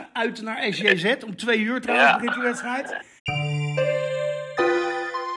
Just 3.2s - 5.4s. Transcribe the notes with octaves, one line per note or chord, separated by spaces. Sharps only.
D3 D7 F7
C5 D5
F4 B4 G5 D#6 A6
A6
C6